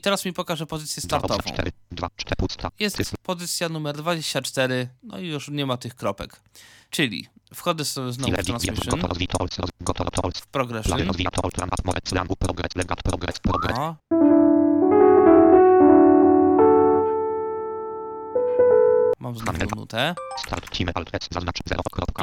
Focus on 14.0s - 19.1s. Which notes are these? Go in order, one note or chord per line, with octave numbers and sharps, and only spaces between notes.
E4
D4
E4
F#4
G#4
F#4
F#4
E4
F#4
F#4
D4
E4
F#4
A4
B4
B4
A4